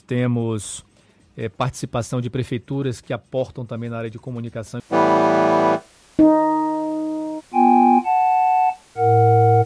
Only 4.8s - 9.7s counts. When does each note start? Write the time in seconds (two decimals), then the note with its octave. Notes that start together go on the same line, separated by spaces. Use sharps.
4.92 A2 E3 G3 B3
6.19 D#4
7.54 B3 F4 G5 G#5
8.06 F#5 A5
8.97 A2 A#4 F#5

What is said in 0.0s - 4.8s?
temos é, participação de prefeituras que aportam também na área de comunicação